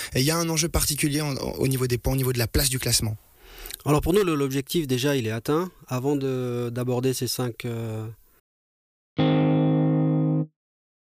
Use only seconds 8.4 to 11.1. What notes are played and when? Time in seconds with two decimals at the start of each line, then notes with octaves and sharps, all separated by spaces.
9.19 D#3 C4